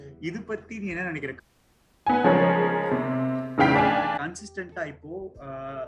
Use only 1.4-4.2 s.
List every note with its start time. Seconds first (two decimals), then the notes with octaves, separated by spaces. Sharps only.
2.07 B3 G#5
2.24 C#3 F3 G#3 C#4 G#4 A#4
2.91 C3
3.58 F1 C#3 E3 F5 G5 B6
3.75 D4 G#5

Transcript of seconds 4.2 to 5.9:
கன்சிஸ்டன்டா இப்போ